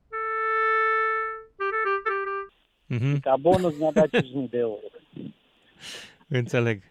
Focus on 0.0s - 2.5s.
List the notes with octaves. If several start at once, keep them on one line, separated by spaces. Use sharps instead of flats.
A4
G4
A4
G4
A4
G4
G4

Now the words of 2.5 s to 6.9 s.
Mhm, Ca bonus mi-a dat 5.000 de euro. înțeleg.